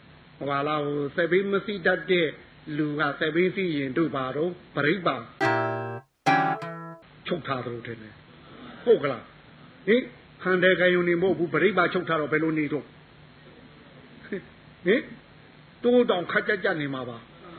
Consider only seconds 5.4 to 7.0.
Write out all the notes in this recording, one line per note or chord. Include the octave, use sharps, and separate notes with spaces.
A#2 C#3 E4 G4
D3 E3 F#3 G3 C#4 G5
E3